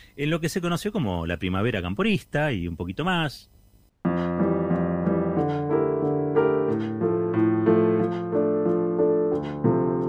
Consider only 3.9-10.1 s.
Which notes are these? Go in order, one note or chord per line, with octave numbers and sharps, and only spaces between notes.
F2
E3 G3
F2
E3 G3
D3
A3 E4 G4 A#4
D3
A3 E4 G4 A#4
A2
F3 A3
A2
F3 A3
F3
A3 D4 A4
F3
A3 D4 A4
D2
C3 F3 A3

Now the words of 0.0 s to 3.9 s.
en lo que se conoció como la primavera camporista y un poquito más,